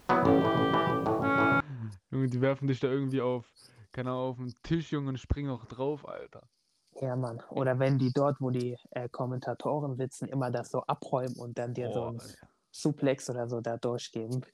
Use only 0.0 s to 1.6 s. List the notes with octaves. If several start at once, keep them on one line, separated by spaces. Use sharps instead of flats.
F#3 B3 E4
A1 G4
A2 E3
A1
A2 E3
A1
A2 E3
A1 C#4
A2 E3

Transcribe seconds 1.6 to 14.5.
Junge, die werfen dich da irgendwie auf, keine Ahnung, auf den Tisch, Junge, und springen auch drauf, Alter. Ja, Mann. Oder wenn die dort, wo die äh, Kommentatoren sitzen, immer das so abräumen und dann dir so Boah, einen Alter. Suplex oder so da durchgeben.